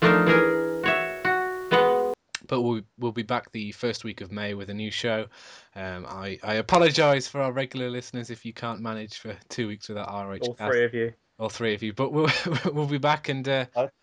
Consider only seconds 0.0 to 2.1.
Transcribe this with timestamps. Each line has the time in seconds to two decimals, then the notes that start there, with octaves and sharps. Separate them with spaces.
0.02 F3 A3 D4 D#4 A#4 F5
0.26 E3 G#4 A#4 G#5
0.83 F#4 C#5 E5
1.25 F#4
1.71 G#3 B3 B4 D#5 F#5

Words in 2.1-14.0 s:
but we'll, we'll be back the first week of May with a new show. Um, I, I apologise for our regular listeners if you can't manage for two weeks without RH. All three of you. All three of you. But we'll, we'll be back and uh, Uh,